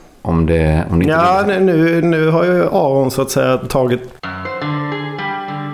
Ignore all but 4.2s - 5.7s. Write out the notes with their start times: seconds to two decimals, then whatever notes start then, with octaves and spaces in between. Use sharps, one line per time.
4.23 F#2
4.45 C5
4.61 D3
4.92 G#4
5.18 G3
5.48 D3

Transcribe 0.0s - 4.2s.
om det, om det inte Ja, nu, nu har ju Aron så att säga tagit